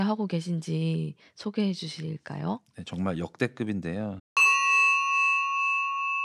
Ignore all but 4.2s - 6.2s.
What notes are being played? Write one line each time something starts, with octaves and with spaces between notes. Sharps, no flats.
C#6 E7 F7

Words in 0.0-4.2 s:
하고 계신지 소개해 주실까요? 네, 정말 역대급인데요.